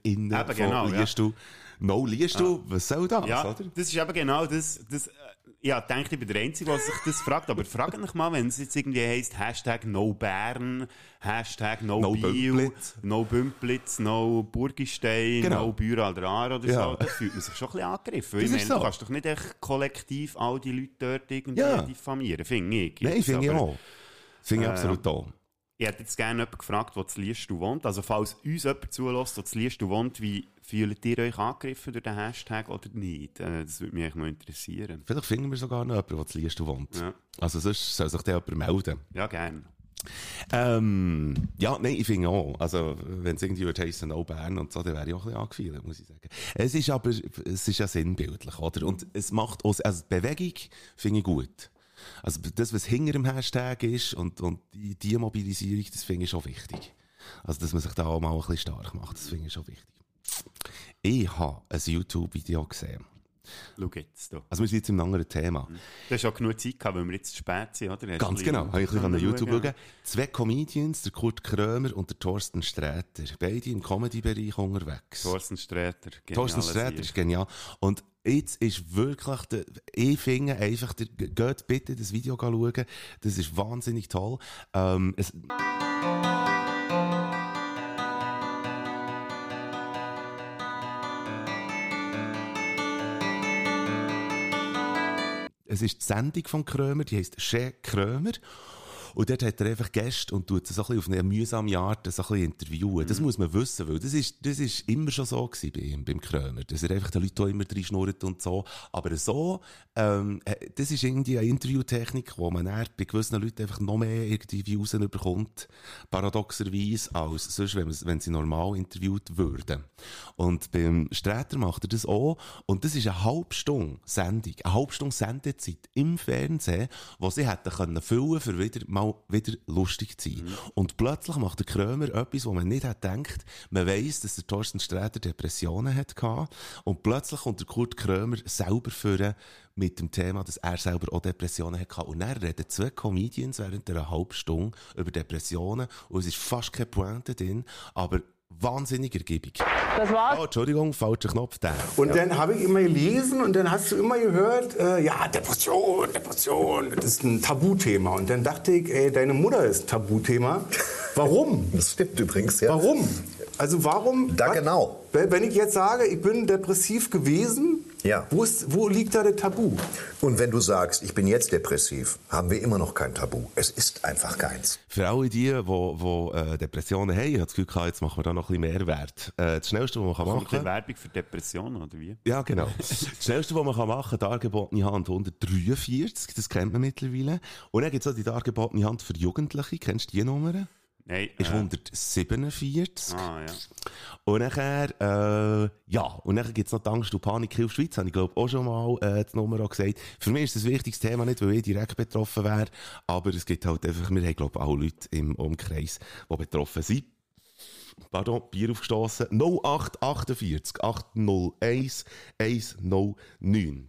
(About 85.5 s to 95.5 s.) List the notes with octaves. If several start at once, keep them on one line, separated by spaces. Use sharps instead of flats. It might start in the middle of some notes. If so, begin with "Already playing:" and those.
Already playing: B3 D4
G4
D4
F3
B3
G4
D4
F3
B3
G4
D4
B2
B3
B2
D4
B2
B3
B2
D4
B2
B3
B2
D4
B2
B3
B2
D4
A2
G3
A4
D4
A2
G3
A4
D4
A2
G3
A4
D4
A2
G3
A4
D4
B3
E4
D5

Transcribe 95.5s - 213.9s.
es ist die Sendung von Krömer, die heisst Che Krömer. Und dort hat er einfach Gäste und tut sie so ein bisschen auf eine mühsame Art so ein bisschen interviewen. Das muss man wissen, weil das ist, das ist immer schon so gewesen bei ihm, beim Krömer. Dass er einfach den Leuten immer drin schnurrt und so. Aber so, ähm, äh, das ist irgendwie eine Interviewtechnik, wo man dann bei gewissen Leuten einfach noch mehr irgendwie Views bekommt, paradoxerweise, als sonst, wenn, wenn sie normal interviewt würden. Und beim Sträter macht er das auch. Und das ist eine halbe Stunde Sendung, eine halbe Stunde Sendezeit im Fernsehen, wo sie hätten können füllen, für wieder mal wieder lustig zu sein. Und plötzlich macht der Krömer etwas, wo man nicht hat gedacht. Man weiss, dass der Thorsten Sträter Depressionen hat gehabt. Und plötzlich kommt der Kurt Krömer selber führen mit dem Thema, dass er selber auch Depressionen hat gehabt. Und dann reden zwei Comedians während einer halben Stunde über Depressionen. Und es ist fast keine Pointe drin, aber wahnsinnig ergiebig. Das war's. Oh, Entschuldigung, falscher Knopf, der. Und dann habe ich immer gelesen und dann hast du immer gehört, äh, ja, Depression, Depression, das ist ein Tabuthema. Und dann dachte ich, ey, deine Mutter ist ein Tabuthema. Warum? Das stimmt übrigens, ja. Warum? Also warum? Da was- genau. Wenn ich jetzt sage, ich bin depressiv gewesen, Ja. wo, ist, wo liegt da der Tabu? Und wenn du sagst, ich bin jetzt depressiv, haben wir immer noch kein Tabu. Es ist einfach keins. Für alle die, die, die äh, Depressionen haben, ich habe das Gefühl gehabt, jetzt machen wir da noch ein bisschen mehr Wert. Äh, das Schnellste, was man kann Kommt ein bisschen machen Werbung für Depressionen, oder wie? Ja, genau. Das Schnellste, was man kann machen kann, dargebotene Hand 143, das kennt man mittlerweile. Und dann gibt es auch die dargebotene Hand für Jugendliche, kennst du die Nummer? Nein. Ist äh, 147. Ah, ja. Und nachher, äh, ja, und nachher gibt's noch die Angst und Panik Hilfe Schweiz, habe ich glaube auch schon mal äh, die Nummer auch gesagt. Für mich ist das ein wichtiges Thema, nicht weil ich direkt betroffen wäre, aber es gibt halt einfach, wir haben glaube auch Leute im Umkreis, die betroffen sind. Pardon, Bier aufgestossen. 0848 801 109.